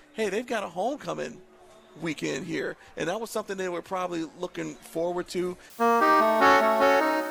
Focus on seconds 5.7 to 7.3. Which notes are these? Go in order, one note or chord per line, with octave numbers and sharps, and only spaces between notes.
A#3
D#4 G4
A3
C#4 F#4 A4 C#5
A3
C#4 F#4 A4 C#5
D#4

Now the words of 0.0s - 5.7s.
Hey, they've got a homecoming weekend here, and that was something they were probably looking forward to.